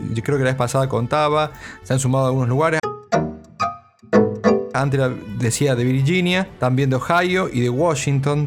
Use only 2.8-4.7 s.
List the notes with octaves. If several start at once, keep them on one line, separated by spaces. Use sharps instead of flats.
G#4
D#2 F#3 D4 E4 F5 F#5
F5 G5 D6 D#6
C2 G#2 B2 B3 A4
G3 A3 B3 D4 G4